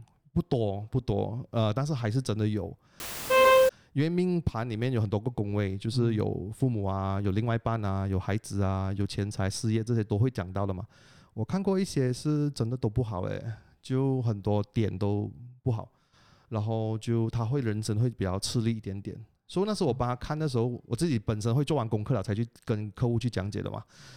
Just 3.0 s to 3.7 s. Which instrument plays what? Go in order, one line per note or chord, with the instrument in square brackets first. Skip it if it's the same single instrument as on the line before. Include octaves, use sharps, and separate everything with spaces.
[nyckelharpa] C5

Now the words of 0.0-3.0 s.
不多不多，呃，但是还是真的有，